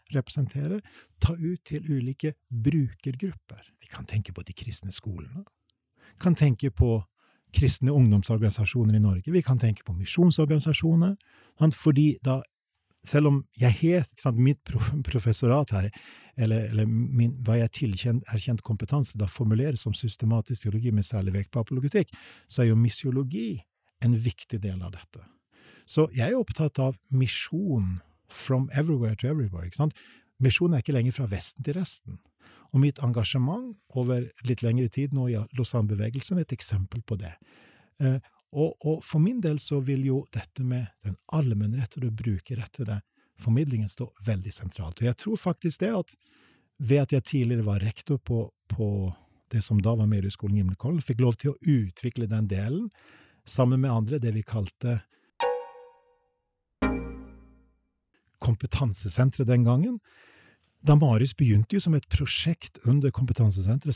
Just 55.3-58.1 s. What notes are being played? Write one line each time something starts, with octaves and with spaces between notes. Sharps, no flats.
B4 C#5 G5 G#5 A#5
A#1 G#3 C4 G4 A#4 D7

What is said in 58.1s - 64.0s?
kompetansesenteret den gangen. Da Marius begynte jo som et prosjekt under kompetansesenteret,